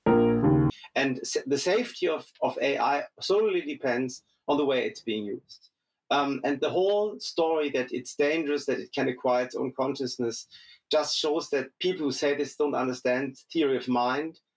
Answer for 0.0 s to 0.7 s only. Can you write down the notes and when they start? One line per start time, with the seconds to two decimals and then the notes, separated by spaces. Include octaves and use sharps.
0.06 A#1 A#2 A#4
0.42 D#2 C#3